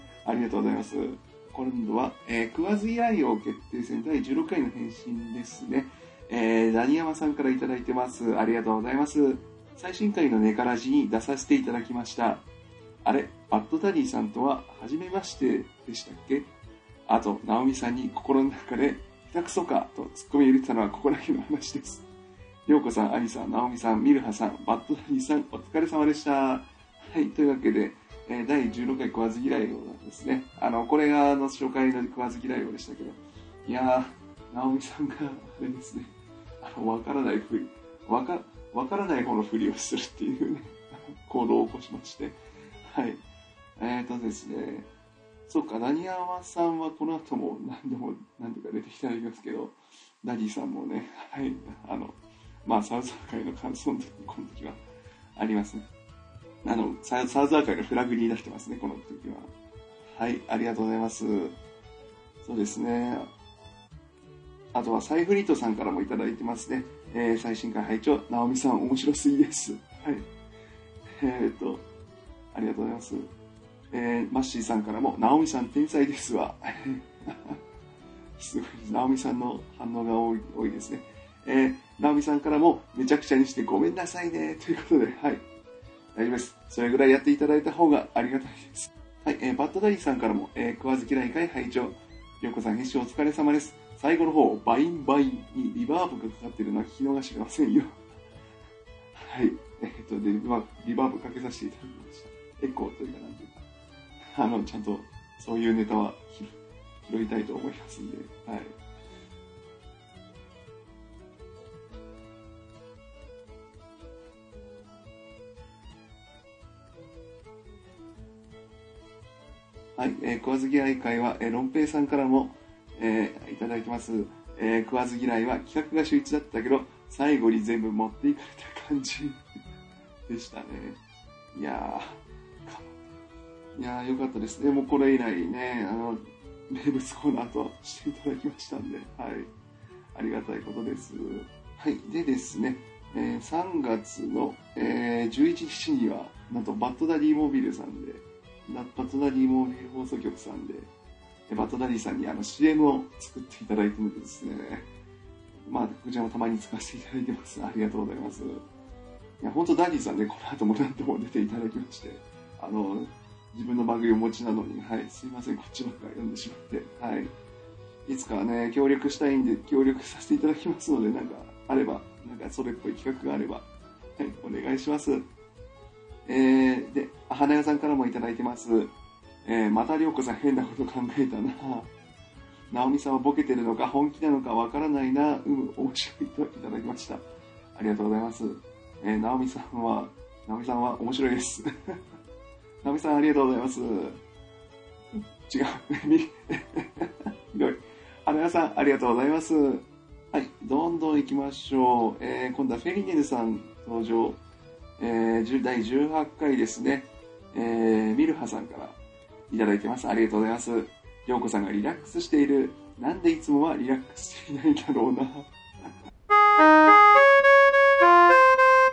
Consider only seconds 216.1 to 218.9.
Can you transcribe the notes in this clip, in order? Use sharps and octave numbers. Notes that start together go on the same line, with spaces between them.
G#4
D#4
G#4
C#5
C#5
C#5
F4
C5
C5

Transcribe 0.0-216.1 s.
ありがとうございます。今度は、えー、食わず嫌い王決定戦第16回の返信ですね。えー、ダニヤマさんからいただいてます。ありがとうございます。最新回のネカラジに出させていただきました。あれ、バッドダディさんとは初めましてでしたっけ？あと、ナオミさんに心の中で、下手くそかとツッコミ入れてたのはここだけの話です。りょうこさん、アリさん、ナオミさん、ミルハさん、バッドダディさん、お疲れ様でした。はい、というわけで、えー第16回食わず嫌い王なんですね。あの、これがあの初回の食わず嫌い王でしたけど、いやー、ナオミさんが、あれですね、あの、わからないふり、わか、わからない方のふりをするっていうね、行動を起こしまして、はい。えーとですね、そうか、ダニヤマさんはこの後も何度も何度か出てきていただきますけど、ダディさんもね、はい、あの、まあ、サウザー界の感想の時この時はありますね。あの、サウザー界のフラグになってますね、この時は。はい、ありがとうございます。そうですね。あとはサイフリートさんからもいただいてますね。えー、最新回拝聴ナオミさん面白すぎです。はい。えー、っと、ありがとうございます。えー、マッシーさんからも、ナオミさん天才ですわ。すごい、ナオミさんの反応が多い多いですね。えー、ナオミさんからも、めちゃくちゃにしてごめんなさいね。ということで、はい。大丈夫です。それぐらいやっていただいた方がありがたいです。はい、えー、バッドダディさんからも、えー、食わず嫌い会拝聴りょうこさん、編集お疲れ様です。最後の方、バインバインにリバーブがかかってるのは聞き逃しませんよ。はい。えー、と、で、まあ、リバーブかけさせていただきました。エコーというか、なんていうか、あの、ちゃんと、そういうネタは拾いたいと思いますんで、はい。はい、えー、食わず嫌い会は、えー、ロンペイさんからも、えー、いただいてます。えー、食わず嫌いは企画が秀逸だったけど、最後に全部持っていかれた感じでしたね。いやー、いやーよかったですね。もうこれ以来ね、あの、名物コーナーとしていただきましたんで、はい。ありがたいことです。はい。でですね、えー、3月の、えー、11日には、なんとバッドダディモービルさんで、バッドダディモービル放送局さんで、バッドダディさんにあの CM を作っていただいてるんですね。まあ、こちらもたまに使わせていただいてます。ありがとうございます。いや、本当ダディさんね、この後も何度も出ていただきまして、あの、自分の番組をお持ちなのに、はい、すいません、こっちばっか読んでしまって、はい。いつかね、協力したいんで、協力させていただきますので、なんか、あれば、なんかそれっぽい企画があれば、はい、お願いします。えー、で、花屋さんからもいただいてます。えー、またりょうこさん変なこと考えたな。直美さんはボケてるのか本気なのかわからないな。うん、面白いといただきました。ありがとうございます。えー、直美さんは、直美さんは面白いです。直美さんありがとうございます。違う。ひどい。花屋さんありがとうございます。はい、どんどん行きましょう。えー、今度はフェリネルさん登場。えー、第18回ですね、えー、ミルハさんからいただいてます。ありがとうございます。ヨうコさんがリラックスしている。なんでいつもはリラックスしていないんだろうな。